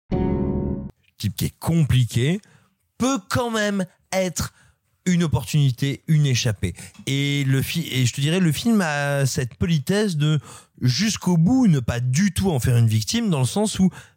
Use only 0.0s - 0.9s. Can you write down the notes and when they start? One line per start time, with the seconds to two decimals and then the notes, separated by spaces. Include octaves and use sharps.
0.12 D#1 C#2 F#3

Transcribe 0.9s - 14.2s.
type qui est compliqué, peut quand même être une opportunité, une échappée. Et le fi et je te dirais, le film a cette politesse de jusqu'au bout ne pas du tout en faire une victime dans le sens où